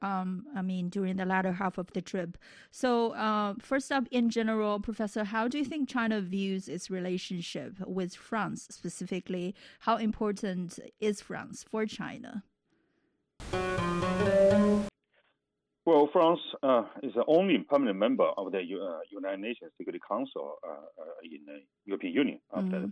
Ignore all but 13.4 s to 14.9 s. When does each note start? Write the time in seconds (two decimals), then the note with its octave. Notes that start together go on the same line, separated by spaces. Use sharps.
13.53 F#3
13.78 F3
14.02 F#3
14.20 G#3
14.26 G3
14.51 G#3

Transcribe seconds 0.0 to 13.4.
Um, I mean, during the latter half of the trip. So, uh, first up, in general, Professor, how do you think China views its relationship with France specifically? How important is France for China?